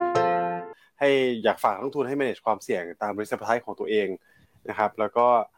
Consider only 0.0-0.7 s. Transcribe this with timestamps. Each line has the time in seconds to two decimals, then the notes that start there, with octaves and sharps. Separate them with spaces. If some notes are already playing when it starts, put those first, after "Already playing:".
Already playing: F4
0.15 F3 A4